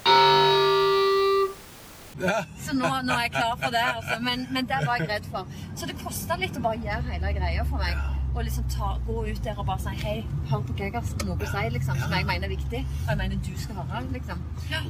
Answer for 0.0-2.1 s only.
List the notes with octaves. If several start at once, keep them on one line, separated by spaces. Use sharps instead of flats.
G4 A#5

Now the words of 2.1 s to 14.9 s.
Ja. Så nå, nå er jeg klar for det. Altså. Men, men det var jeg redd for. Så det kosta litt å bare gjøre hele greia for meg. Og liksom ta, gå ut der og bare si hei, hør på hva noe å si, liksom, som jeg mener er viktig. Og jeg mener du skal høre, liksom. Ja.